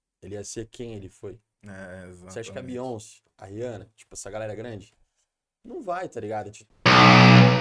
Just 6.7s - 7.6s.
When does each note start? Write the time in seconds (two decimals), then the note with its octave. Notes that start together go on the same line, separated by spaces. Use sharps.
6.86 B1